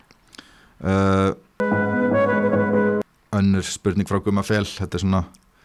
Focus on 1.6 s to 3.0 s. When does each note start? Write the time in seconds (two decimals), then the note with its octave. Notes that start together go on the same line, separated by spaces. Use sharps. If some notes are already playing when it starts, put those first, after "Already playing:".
Already playing: G#3 B4
1.71 G#2
1.92 B3
2.11 G#2 C#5
2.27 B4
2.32 G#3
2.43 B4
2.50 C#5
2.53 G#2 B4
2.73 G#3 B4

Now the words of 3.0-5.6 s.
önnur spurning frá Guma Fel. Þetta er svona